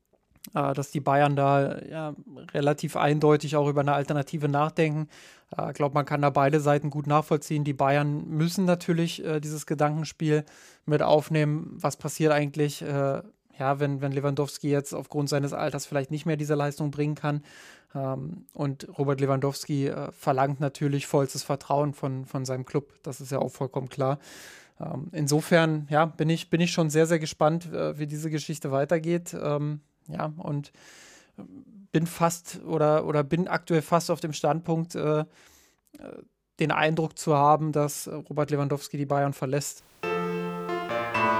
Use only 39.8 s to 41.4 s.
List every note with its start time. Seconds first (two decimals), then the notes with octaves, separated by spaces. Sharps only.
40.03 F3 A4 E7
40.69 F4
40.89 A#2 D5
41.14 A2 B5 E7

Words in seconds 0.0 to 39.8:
äh, dass die Bayern da ja, relativ eindeutig auch über eine Alternative nachdenken. Ich äh, glaube, man kann da beide Seiten gut nachvollziehen. Die Bayern müssen natürlich äh, dieses Gedankenspiel mit aufnehmen. Was passiert eigentlich, äh, ja, wenn, wenn Lewandowski jetzt aufgrund seines Alters vielleicht nicht mehr diese Leistung bringen kann? Ähm, und Robert Lewandowski äh, verlangt natürlich vollstes Vertrauen von, von seinem Club. Das ist ja auch vollkommen klar. Ähm, insofern, ja, bin ich, bin ich schon sehr, sehr gespannt, äh, wie diese Geschichte weitergeht. Ähm, ja, und äh, bin fast oder, oder bin aktuell fast auf dem Standpunkt, äh, äh den Eindruck zu haben, dass Robert Lewandowski die Bayern verlässt.